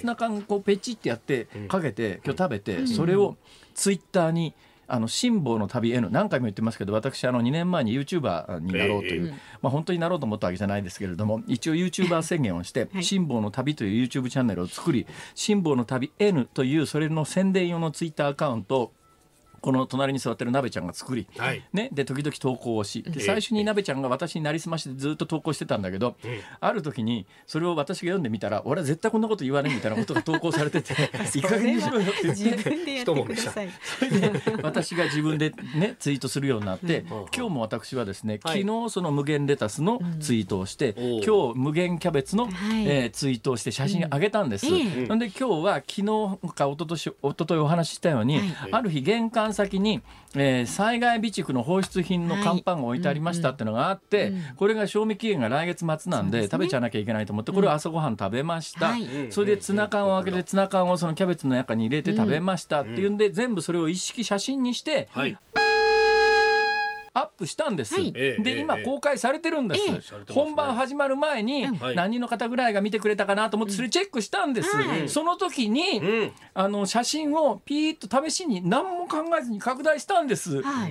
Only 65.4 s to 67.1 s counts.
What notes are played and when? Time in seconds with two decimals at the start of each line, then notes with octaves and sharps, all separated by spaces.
65.56 A4 G#5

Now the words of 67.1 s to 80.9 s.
アップしたんです、で今え。え公開されてるんです、本番始まる前にはい。何人の方ぐらいが見てくれたかなと思ってそれチェックしたんです、はい。その時に、うん。あの写真をピーッと試しに何も考えずに拡大したんです、はい。